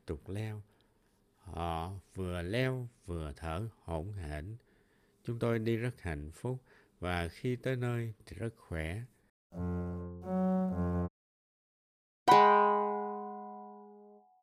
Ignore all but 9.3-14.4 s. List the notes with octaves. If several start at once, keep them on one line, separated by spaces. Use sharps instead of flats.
F2
F#3
F2
G#3 F#5 G5 B5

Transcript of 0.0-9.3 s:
tục leo. Họ vừa leo vừa thở hổn hển. Chúng tôi đi rất hạnh phúc và khi tới nơi thì rất khỏe.